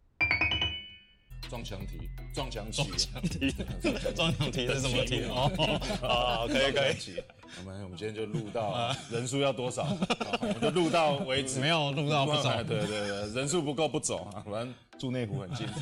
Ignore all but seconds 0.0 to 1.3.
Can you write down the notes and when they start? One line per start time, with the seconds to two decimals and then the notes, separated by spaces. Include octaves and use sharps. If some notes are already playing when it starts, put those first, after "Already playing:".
0.21 D7
0.31 C#7
0.41 D#7
0.51 F#7
0.61 F#7